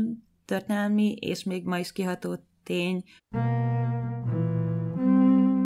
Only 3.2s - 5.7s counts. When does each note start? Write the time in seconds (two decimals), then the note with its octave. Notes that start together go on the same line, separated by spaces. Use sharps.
3.33 B2 A#3
4.23 A#2 E3
4.97 G3 C4